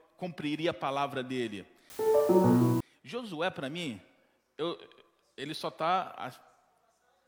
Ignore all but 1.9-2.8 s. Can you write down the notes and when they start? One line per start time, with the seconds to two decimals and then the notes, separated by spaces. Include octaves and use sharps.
1.99 A4
2.14 D5
2.29 F#3
2.44 B2
2.59 E4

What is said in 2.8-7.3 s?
Josué, para mim, eu, ele só está.